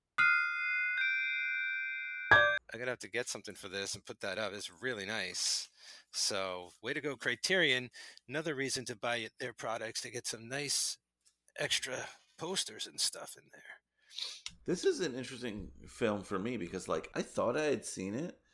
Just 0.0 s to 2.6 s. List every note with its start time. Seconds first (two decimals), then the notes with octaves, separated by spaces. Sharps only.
0.18 D#6 F6 F#6 C7 D#7
0.98 G6 D7
2.31 D5 D6 G6 G#6